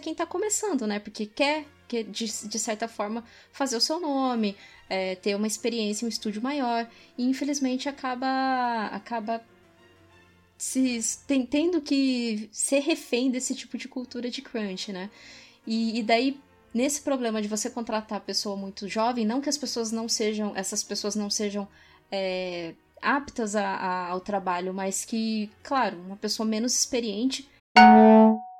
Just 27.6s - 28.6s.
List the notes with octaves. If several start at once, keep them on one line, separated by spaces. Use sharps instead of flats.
A3 F#5 A#5 F#6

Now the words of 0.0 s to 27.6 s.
quem tá começando, né? Porque quer, quer de, de certa forma, fazer o seu nome, é, ter uma experiência um estúdio maior. E infelizmente acaba. acaba se tem- tendo que ser refém desse tipo de cultura de crunch, né? E, e daí, nesse problema de você contratar a pessoa muito jovem, não que as pessoas não sejam, essas pessoas não sejam é, aptas a- a- ao trabalho, mas que, claro, uma pessoa menos experiente,